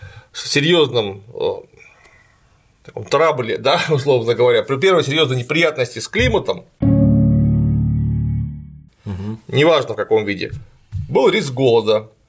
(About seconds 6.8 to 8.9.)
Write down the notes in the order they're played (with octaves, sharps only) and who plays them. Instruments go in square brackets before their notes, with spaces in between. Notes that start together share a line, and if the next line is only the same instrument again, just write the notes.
[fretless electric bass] D1 C#4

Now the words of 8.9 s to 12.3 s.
угу. неважно в каком виде, был риск голода,